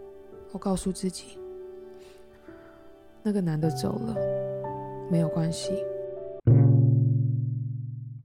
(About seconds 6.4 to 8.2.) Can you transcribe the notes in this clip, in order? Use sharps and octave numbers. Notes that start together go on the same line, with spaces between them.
A#2 C#3